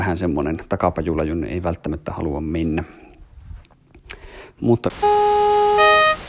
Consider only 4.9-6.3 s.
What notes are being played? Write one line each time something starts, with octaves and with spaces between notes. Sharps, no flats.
G#4
D#5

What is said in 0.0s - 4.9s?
vähän semmoinen takapajula, jonne ei välttämättä halua mennä. Mutta